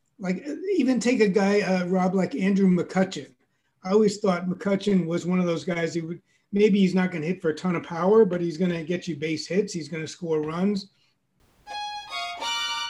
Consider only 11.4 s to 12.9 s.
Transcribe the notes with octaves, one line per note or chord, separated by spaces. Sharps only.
G#5
F5 C#6 D#6
A#5 D6 F6 F#6